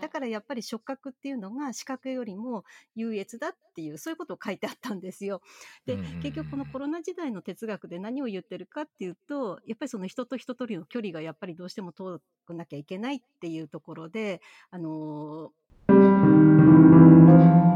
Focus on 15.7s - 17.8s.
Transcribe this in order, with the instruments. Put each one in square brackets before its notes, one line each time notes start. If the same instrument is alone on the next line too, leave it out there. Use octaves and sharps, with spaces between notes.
[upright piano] G3
D#3
D#3
E3
D#3
E3
F3